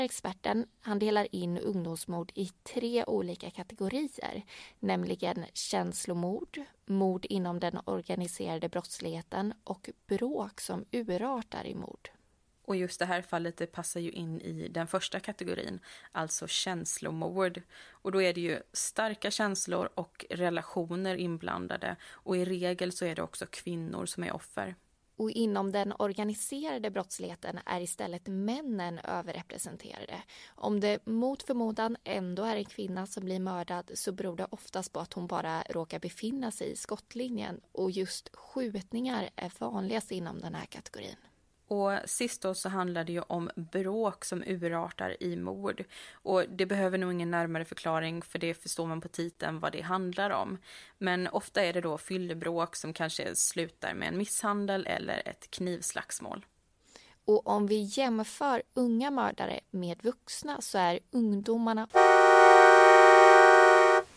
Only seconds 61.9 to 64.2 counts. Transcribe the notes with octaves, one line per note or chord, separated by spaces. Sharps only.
F#4 G4 A#4 D#5 F#5 G5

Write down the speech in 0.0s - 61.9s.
experten han delar in ungdomsmord i tre olika kategorier. Nämligen känslomord, mord inom den organiserade brottsligheten och bråk som urartar i mord. Och just det här fallet det passar ju in i den första kategorin, alltså känslomord. Och då är det ju starka känslor och relationer inblandade och i regel så är det också kvinnor som är offer. Och inom den organiserade brottsligheten är istället männen överrepresenterade. Om det mot förmodan ändå är en kvinna som blir mördad så beror det oftast på att hon bara råkar befinna sig i skottlinjen och just skjutningar är vanligast inom den här kategorin. Och sist då så handlar det ju om bråk som urartar i mord. Och det behöver nog ingen närmare förklaring för det förstår man på titeln vad det handlar om. Men ofta är det då fyllebråk som kanske slutar med en misshandel eller ett knivslagsmål. Och om vi jämför unga mördare med vuxna så är ungdomarna